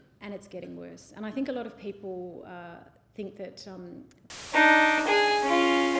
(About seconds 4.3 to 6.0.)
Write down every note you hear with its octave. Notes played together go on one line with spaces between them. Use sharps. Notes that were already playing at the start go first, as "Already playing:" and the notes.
D4 D#4
G#4 G#5
C#4 F4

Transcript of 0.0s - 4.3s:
and it's getting worse. And I think a lot of people uh, think that um,